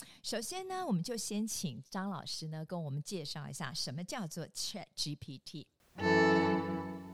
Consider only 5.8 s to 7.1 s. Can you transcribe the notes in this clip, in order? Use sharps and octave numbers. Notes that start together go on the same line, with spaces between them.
F#2 E3 A4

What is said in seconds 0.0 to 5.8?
首先呢，我们就先请张老师呢跟我们介绍一下什么叫做 ChatGPT。